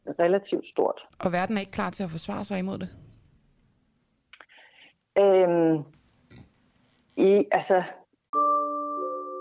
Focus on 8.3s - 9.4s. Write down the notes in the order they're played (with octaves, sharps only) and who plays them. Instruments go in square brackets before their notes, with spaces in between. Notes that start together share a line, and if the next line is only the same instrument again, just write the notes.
[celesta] D4 A4 D5 D6
F#4 A4 C5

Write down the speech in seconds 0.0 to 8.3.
relativt stort. Og verden er ikke klar til at forsvare sig imod det? Øhm, i, altså,